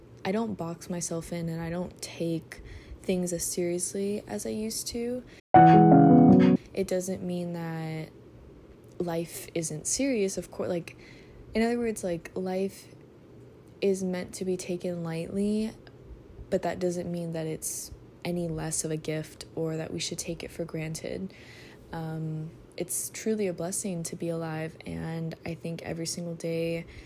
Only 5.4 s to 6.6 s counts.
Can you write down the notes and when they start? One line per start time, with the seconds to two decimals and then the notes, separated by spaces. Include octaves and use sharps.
5.54 E3 F#5
5.73 G#3
5.91 C#3 F5
6.09 B3
6.29 F#3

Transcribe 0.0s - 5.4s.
I don't box myself in and I don't take things as seriously as I used to.